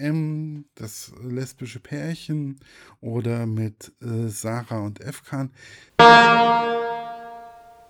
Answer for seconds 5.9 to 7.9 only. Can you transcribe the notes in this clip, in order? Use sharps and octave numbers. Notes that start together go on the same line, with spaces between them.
A#3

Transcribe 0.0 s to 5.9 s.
M, das lesbische Pärchen, oder mit äh, Sarah und Efkan,